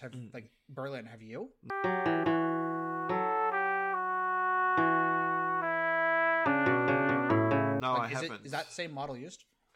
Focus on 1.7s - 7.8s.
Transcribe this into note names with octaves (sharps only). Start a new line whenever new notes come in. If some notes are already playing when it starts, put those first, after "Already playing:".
Already playing: G4
F#3
E3
E3 F#4
F#3 A4
G4
F#4
E3
E4
C#3 D4
B2
C#3
B2
A2 E4
C#3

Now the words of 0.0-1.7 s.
Have like Berlin? Have you? Mm.